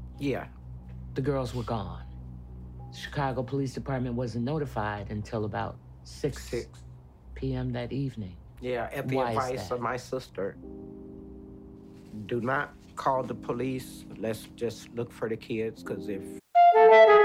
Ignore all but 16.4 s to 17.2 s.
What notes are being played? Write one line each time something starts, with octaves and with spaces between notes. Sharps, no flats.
F5
A4
E5
G#4